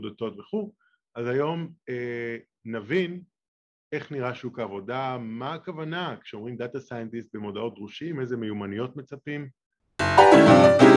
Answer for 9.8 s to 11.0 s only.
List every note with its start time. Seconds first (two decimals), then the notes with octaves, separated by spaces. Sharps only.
9.99 F#1
10.17 G4 B4 D5 F#5 G#5 A#5
10.31 D#3 A3 C#4 D4 E4
10.46 G2 C3 F3 D4
10.64 D5
10.79 C3 G#3 C#4 D#4 E4 G4